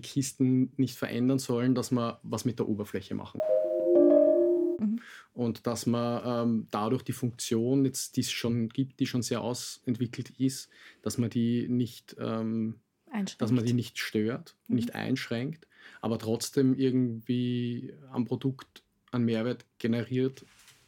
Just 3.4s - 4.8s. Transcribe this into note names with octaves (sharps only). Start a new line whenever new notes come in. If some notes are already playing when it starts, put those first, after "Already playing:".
Already playing: D#5
C5
F4
F4
D4 D5
D5 D#5
F4
F4
D#4